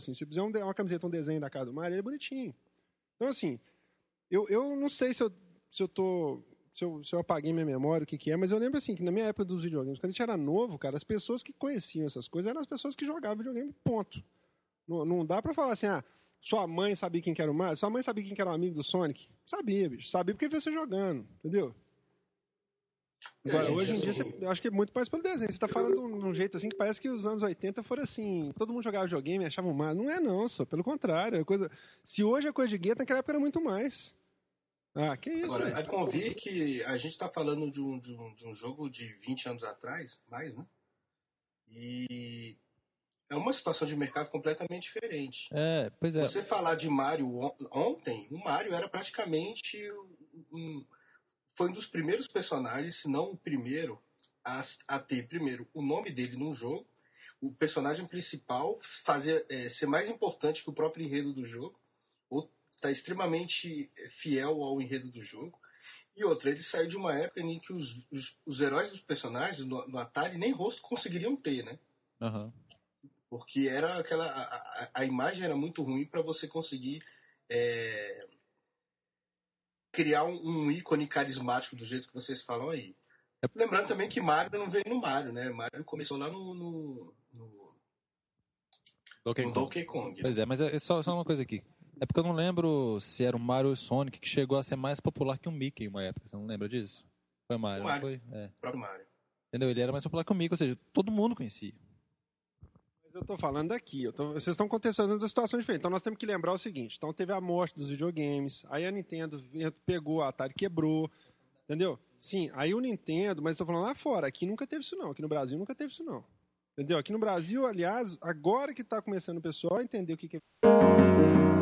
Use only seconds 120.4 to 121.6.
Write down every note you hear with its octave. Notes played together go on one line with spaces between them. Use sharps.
G#3 A#3
F#2
F#2
D#3
F#2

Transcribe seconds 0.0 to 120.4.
Assim, se fizer um de- uma camiseta, um desenho da cara do Mario, ele é bonitinho. Então, assim, eu, eu não sei se eu, se eu tô. Se eu, se eu apaguei minha memória, o que, que é, mas eu lembro assim que na minha época dos videogames, quando a gente era novo, cara, as pessoas que conheciam essas coisas eram as pessoas que jogavam videogame, ponto. Não, não dá pra falar assim, ah, sua mãe sabia quem que era o Mario, sua mãe sabia quem que era o amigo do Sonic. Sabia, bicho. Sabia porque viu você jogando, entendeu? Agora, É, hoje em dia, assim, você- eu acho que é muito mais pelo desenho. Você tá falando de um, jeito assim que parece que os anos 80 foram assim, todo mundo jogava videogame e achava um Mario. Não é não, só. Pelo contrário. É coisa... Se hoje é coisa de gueto, naquela época era muito mais. Ah, que isso, Agora, a convir que a gente tá falando de um, de, um, de um jogo de 20 anos atrás, mais, né? E é uma situação de mercado completamente diferente. É, pois é. Você falar de Mario on- ontem, o Mario era praticamente um, foi um dos primeiros personagens, se não o primeiro, a, a ter primeiro o nome dele num jogo, o personagem principal fazer é, ser mais importante que o próprio enredo do jogo, ou tá extremamente fiel ao enredo do jogo. E outra, ele saiu de uma época em que os, os, os heróis dos personagens no, no Atari nem rosto conseguiriam ter, né? Aham. porque era aquela a, a- imagem era muito ruim para você conseguir é, criar um, um ícone carismático do jeito que vocês falam aí. É- Lembrando também que Mario não veio no Mario, né? Mario começou lá no, no, no, Donkey Kong. Donkey Kong. Pois é, mas é é só, só uma coisa aqui. É porque eu não lembro se era o Mario ou o Sonic que chegou a ser mais popular que o Mickey em uma época. Você não lembra disso? Foi Mario, O Mario. não foi? É. O próprio Mario. Entendeu? Ele era mais popular que o Mickey, ou seja, todo mundo conhecia. Mas eu tô falando daqui. Eu tô- Vocês estão contextualizando situações diferentes. Então nós temos que lembrar o seguinte: então teve a morte dos videogames, aí a Nintendo pegou, a Atari quebrou, entendeu? Sim, aí o Nintendo, mas tô falando lá fora, aqui nunca teve isso não, aqui no Brasil nunca teve isso não. Entendeu? Aqui no Brasil, aliás, agora que tá começando o pessoal a entender o que é